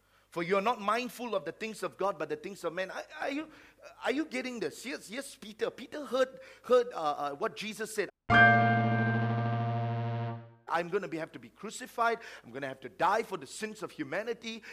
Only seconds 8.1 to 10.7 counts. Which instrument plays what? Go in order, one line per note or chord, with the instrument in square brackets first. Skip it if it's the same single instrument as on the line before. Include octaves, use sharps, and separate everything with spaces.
[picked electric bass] A#2 A3 [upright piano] F5 D6 G6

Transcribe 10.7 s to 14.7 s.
I'm going to have to be crucified. I'm going to have to die for the sins of humanity.